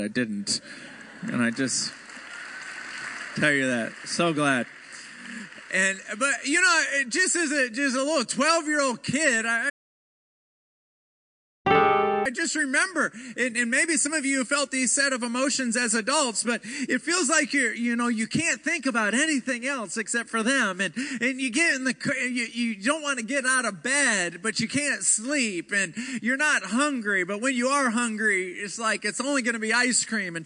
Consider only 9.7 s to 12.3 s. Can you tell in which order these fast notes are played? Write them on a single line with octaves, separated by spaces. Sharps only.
G4 A4 G#3